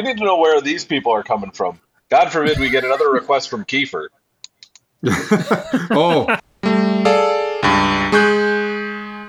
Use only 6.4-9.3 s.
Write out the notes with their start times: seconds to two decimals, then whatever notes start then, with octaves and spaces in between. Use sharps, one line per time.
6.63 G3 A3
7.05 G#4 A4 D5 F5
7.63 C#2 G2
8.12 G#3 G#4 C#6 F#6 G6